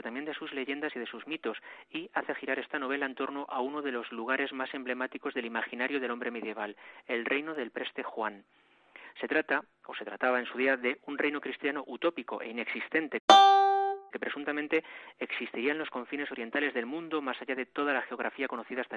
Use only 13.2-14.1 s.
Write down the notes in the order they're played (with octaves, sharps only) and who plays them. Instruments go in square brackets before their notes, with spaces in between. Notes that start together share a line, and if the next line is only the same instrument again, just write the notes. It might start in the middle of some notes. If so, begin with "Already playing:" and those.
[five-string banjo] G4